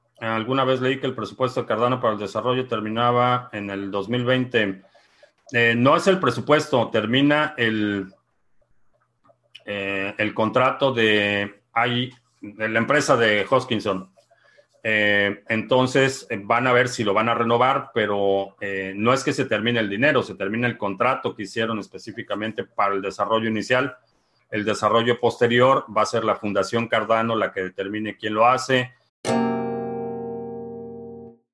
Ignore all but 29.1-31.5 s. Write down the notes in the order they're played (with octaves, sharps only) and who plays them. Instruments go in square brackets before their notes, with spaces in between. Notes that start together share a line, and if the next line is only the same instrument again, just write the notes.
[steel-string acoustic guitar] F#2 C3 A#3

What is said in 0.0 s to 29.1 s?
Alguna vez leí que el presupuesto de Cardano para el desarrollo terminaba en el 2020. Eh, no es el presupuesto, termina el, eh, el contrato de, de la empresa de Hoskinson. Eh, entonces van a ver si lo van a renovar, pero no es que se termine el dinero, se termina el contrato que hicieron específicamente para el desarrollo inicial. El desarrollo posterior va a ser la Fundación Cardano la que determine quién lo hace